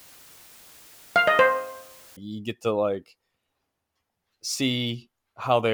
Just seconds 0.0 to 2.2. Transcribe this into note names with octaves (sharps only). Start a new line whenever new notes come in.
F5
D#5
C5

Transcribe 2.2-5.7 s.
you get to like see how they